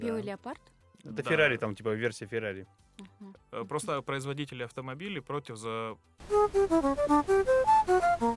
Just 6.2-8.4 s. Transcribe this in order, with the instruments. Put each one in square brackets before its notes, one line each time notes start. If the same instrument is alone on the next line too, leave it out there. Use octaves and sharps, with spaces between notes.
[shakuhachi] G#4
G4
E4
C#4
D5
D4
G4
C5
A5
F#4
F5
A#3